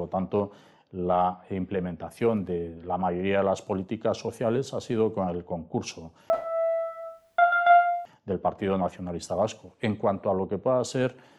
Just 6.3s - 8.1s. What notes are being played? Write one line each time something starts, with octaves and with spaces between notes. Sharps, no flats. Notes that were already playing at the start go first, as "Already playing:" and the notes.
Already playing: E5
F5
F5
F5